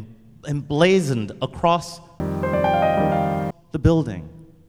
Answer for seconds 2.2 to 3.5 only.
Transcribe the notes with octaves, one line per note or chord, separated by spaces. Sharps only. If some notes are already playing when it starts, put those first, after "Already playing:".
Already playing: F2 D#3 G3 D5
C5
F2 D5
G5
F5
D#5
D#3 G3
F5